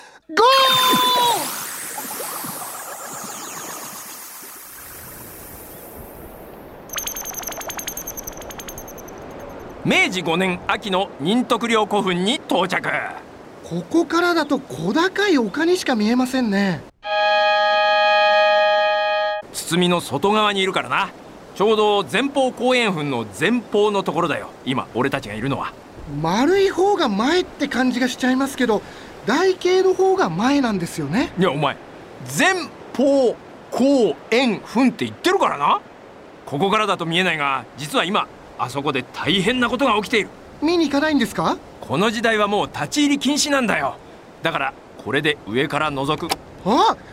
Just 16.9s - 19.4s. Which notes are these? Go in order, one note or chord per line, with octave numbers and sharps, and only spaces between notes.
D#5 G#5